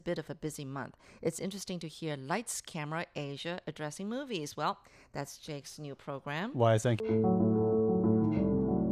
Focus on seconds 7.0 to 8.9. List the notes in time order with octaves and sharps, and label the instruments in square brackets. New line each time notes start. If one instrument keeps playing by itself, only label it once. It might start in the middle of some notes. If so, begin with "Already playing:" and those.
Already playing: [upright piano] A3
A2
F#3
A2
A3
A2
F#3
A2
D#3
C2
C3
F#3